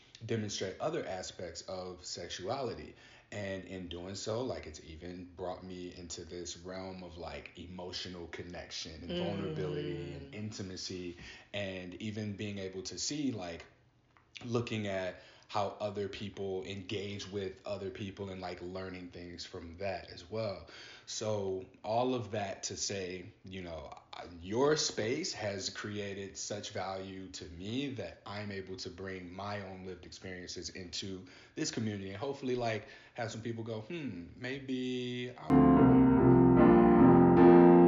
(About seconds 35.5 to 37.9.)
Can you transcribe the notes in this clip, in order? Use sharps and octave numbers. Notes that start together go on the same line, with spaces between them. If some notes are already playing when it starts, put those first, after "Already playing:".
Already playing: D2 D3 F3 C4 F4
C2 C3 A#3
C2 C3 F3
A#1 A#2 G3 D4 F4
F1 F2 F3
F2 F3 A#3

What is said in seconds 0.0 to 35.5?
demonstrate other aspects of sexuality. And in doing so, like it's even brought me into this realm of like emotional connection and vulnerability mm. and intimacy, and even being able to see like looking at how other people engage with other people and like learning things from that as well. So, all of that to say, you know, your space has created such value to me that I'm able to bring my own lived experiences into this community and hopefully like have some people go, hmm, maybe I